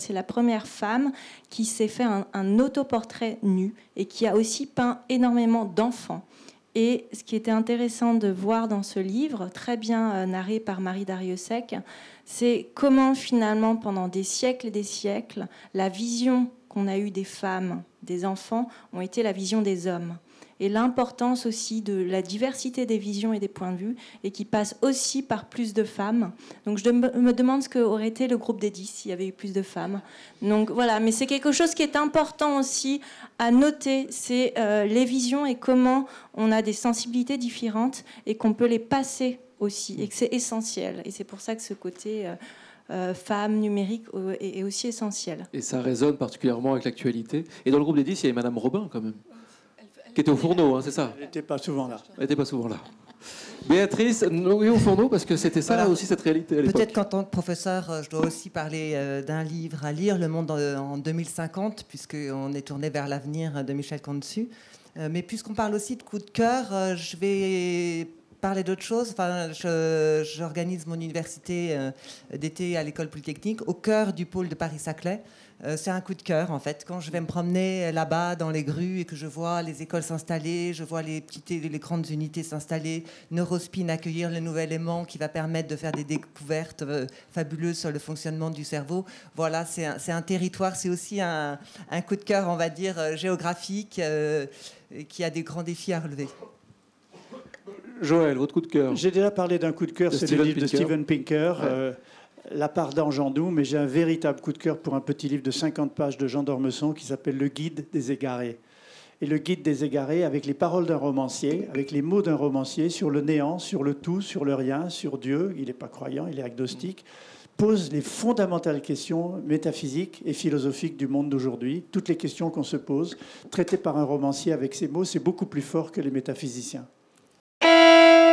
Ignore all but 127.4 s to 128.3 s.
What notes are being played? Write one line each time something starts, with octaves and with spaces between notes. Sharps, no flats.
E4 F5